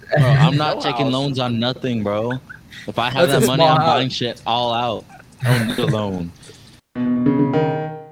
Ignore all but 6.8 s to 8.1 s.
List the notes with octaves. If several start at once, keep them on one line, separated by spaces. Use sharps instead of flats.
B2
B2
B2
C#3
C#3
D#3